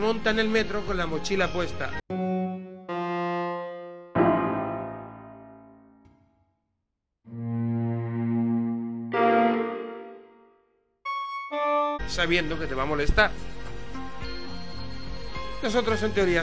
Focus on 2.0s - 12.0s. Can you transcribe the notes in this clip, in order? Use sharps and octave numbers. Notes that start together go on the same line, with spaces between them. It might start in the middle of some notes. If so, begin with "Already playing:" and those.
F#3
F3
A1 F3 D#4 E4 G4
A#2
A#3 G4 A4
C#6
D4 D5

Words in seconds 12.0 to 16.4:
sabiendo que te va a molestar. Nosotros en teoría